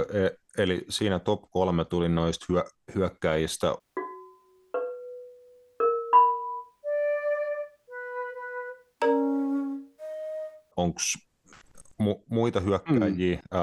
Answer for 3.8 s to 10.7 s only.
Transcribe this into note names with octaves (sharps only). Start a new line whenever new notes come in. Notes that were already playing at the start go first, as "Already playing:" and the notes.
F#4
B4
A#4
B5
D5
B4
B4
C#4 A#4 D5 A#5
D#5